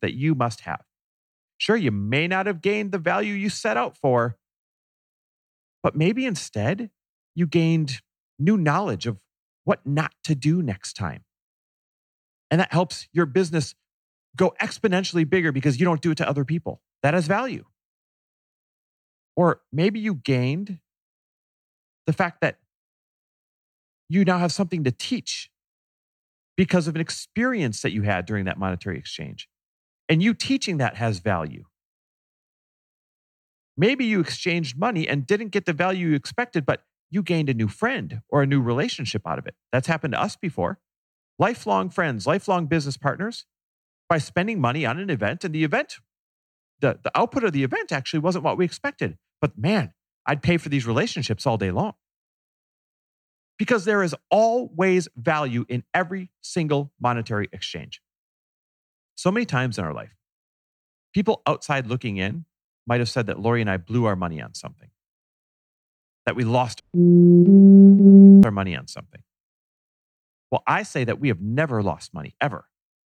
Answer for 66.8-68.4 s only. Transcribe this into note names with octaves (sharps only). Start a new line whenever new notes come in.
F3
G3
G3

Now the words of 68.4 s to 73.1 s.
our money on something. Well, I say that we have never lost money, ever.